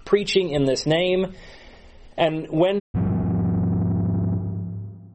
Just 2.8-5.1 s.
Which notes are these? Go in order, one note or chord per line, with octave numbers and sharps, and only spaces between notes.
G#2 F3 G3